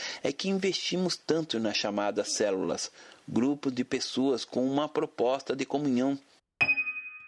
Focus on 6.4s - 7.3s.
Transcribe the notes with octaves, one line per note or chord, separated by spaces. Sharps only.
D#7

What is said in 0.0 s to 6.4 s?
é que investimos tanto nas chamadas células, grupos de pessoas com uma proposta de comunhão